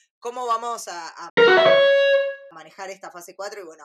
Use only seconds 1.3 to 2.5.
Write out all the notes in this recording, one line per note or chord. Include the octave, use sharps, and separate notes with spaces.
A#4
F#4
E5
C#5